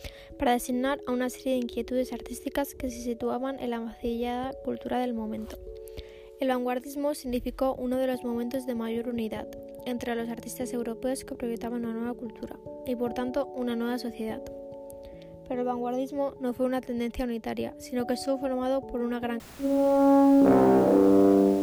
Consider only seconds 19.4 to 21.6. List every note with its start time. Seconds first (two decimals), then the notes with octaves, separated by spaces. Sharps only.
19.61 C#4
20.41 C2
20.80 G2